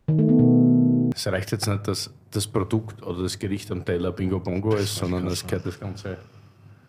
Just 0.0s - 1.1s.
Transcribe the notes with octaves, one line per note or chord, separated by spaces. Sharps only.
D#3
A3
B3
B2